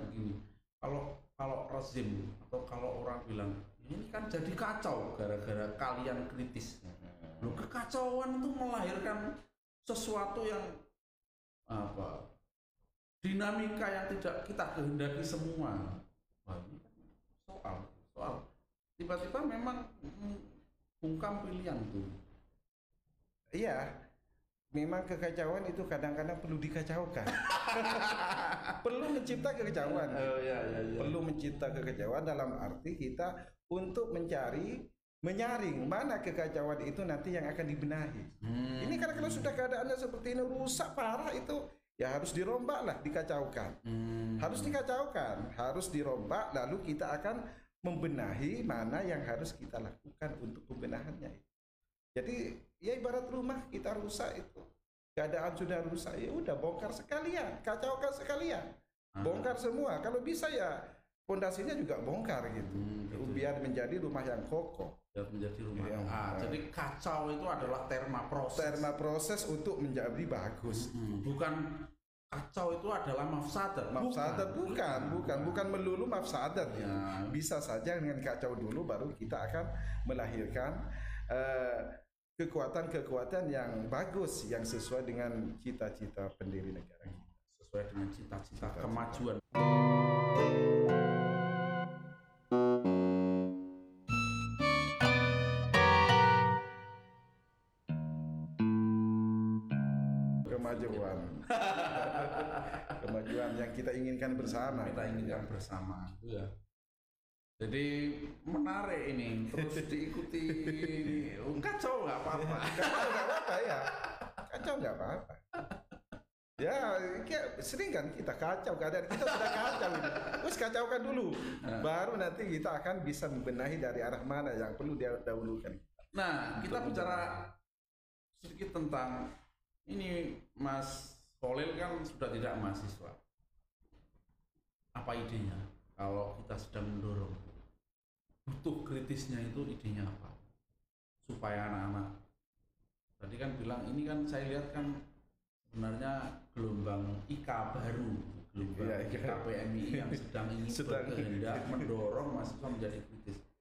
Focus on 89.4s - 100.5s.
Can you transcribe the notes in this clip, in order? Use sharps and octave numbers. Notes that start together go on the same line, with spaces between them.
B2 D3 B3 F4 A#4 D5 B5
D#4 A4 C5
F3 C5 F#5
B2
F#2
A1 A#3 E6
D2 C4 D4 D5 C#6
E1 B2 B3 C4 D5 D#5 D6
F2 D#3 G3 B3 G4 A#4 C#5 D6
G#2 B2 F#3 A#4 F#5
D#2
A2
C#2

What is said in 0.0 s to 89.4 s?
begini, kalau kalau rezim atau kalau orang bilang ini kan jadi kacau gara-gara kalian kritis. Loh, kekacauan itu melahirkan sesuatu yang apa dinamika yang tidak kita kehendaki semua. Wah, ini kan soal soal tiba-tiba memang bungkam pilihan tuh. Iya, memang kekacauan itu kadang-kadang perlu dikacaukan. perlu mencipta kekacauan. iya iya Perlu mencipta kekacauan dalam arti kita untuk mencari menyaring mana kekacauan itu nanti yang akan dibenahi. Hmm. Ini kan kalau sudah keadaannya seperti ini rusak parah itu ya harus dirombak lah, dikacaukan. Hmm. Harus dikacaukan, harus dirombak lalu kita akan membenahi mana yang harus kita lakukan untuk pembenahannya. Jadi ya ibarat rumah kita rusak itu. Keadaan sudah rusak ya udah bongkar sekalian, kacaukan sekalian. Ah. Bongkar semua. Kalau bisa ya pondasinya juga bongkar gitu. Hmm, gitu. Biar menjadi rumah yang kokoh. Biar menjadi rumah. Iya. Ah, jadi kacau itu adalah terma proses. Terma proses untuk menjadi bagus. Hmm, bukan kacau itu adalah mafsadat. Mafsadat bukan, bukan, bukan melulu mafsadat ya. Ya. Bisa saja dengan kacau dulu baru kita akan melahirkan eh, kekuatan-kekuatan yang bagus yang sesuai dengan cita-cita pendiri negara kita. Sesuai dengan cita-cita kemajuan